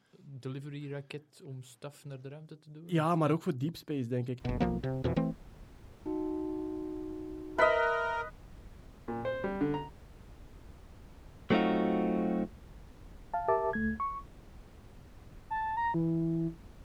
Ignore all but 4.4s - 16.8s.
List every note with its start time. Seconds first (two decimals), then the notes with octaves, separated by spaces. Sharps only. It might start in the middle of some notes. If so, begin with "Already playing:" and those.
4.45 F#1 B2
4.60 B1 F#2 F3 A#3
4.83 C3
5.04 F2 B2 E3
5.16 E3 A3 C4
6.06 D#4 F#4
7.58 A#4 B4 D#5 E5 B6
9.08 A#2
9.25 C5
9.44 G3
9.61 D3
9.74 A#5
11.50 F#3 A3 C4 D#4 F4 F#4
13.34 F5 A5
13.48 G4 A#4 E5 A5 D6
13.73 C#2 A3 G#6
14.00 C#6
15.50 A5
15.77 A#5
15.94 E3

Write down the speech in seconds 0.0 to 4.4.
delivery-raket om staf naar de ruimte te doen. Ja, maar ook voor deep space, denk ik.